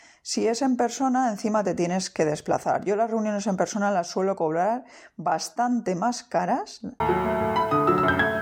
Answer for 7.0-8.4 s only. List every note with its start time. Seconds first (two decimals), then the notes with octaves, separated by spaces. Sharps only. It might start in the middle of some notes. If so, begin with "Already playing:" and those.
Already playing: D#2 A2 A#5
7.09 F#3
7.25 A3
7.40 A2
7.56 A3 B5
7.71 D3 D#6
7.87 F#3 E6
7.98 E6
8.03 F#2
8.08 G6
8.19 A3 G#6